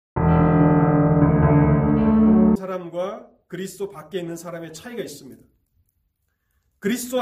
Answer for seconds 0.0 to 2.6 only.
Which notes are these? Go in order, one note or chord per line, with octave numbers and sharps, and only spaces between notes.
E1
D3
D3
D3
E1
D2
D2
D2
A3
A3
F#3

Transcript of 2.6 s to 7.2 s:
사람과 그리스도 밖에 있는 사람의 차이가 있습니다. 그리스도